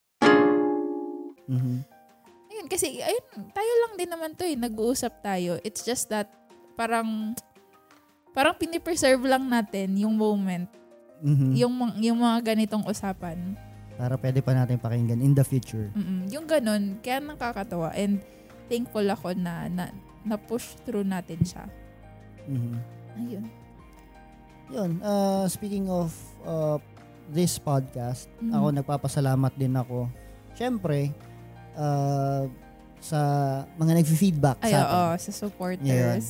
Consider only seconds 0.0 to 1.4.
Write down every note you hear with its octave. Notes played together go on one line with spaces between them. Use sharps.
C#4 D4 F4 G#4